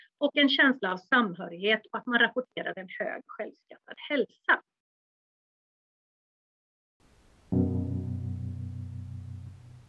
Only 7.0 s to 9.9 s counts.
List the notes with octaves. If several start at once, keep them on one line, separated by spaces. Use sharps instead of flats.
F#2 B2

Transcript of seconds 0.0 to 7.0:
och en känsla av samhörighet och att man rapporterade en hög självskattad hälsa.